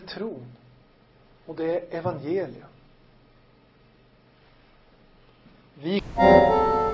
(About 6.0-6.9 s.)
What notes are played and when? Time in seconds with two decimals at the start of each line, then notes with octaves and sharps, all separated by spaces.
6.19 E2 F#3 G3 C4 F5 A#5
6.48 A4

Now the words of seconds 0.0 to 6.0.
är tron. Och det är evangelium. Vi